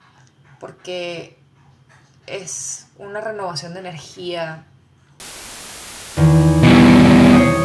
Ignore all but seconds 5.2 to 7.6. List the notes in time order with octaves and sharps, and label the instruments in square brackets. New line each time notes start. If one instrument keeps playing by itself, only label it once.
[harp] E2 D#3
[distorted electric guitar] B2 G3 [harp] E3 D7
[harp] C5 C#5 D#6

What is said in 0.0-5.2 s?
Porque es una renovación de energía,